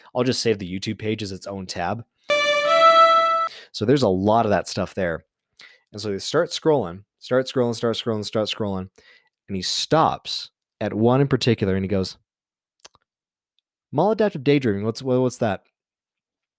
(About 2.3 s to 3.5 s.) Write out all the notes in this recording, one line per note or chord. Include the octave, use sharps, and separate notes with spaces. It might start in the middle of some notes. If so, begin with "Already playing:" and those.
Already playing: D5
E5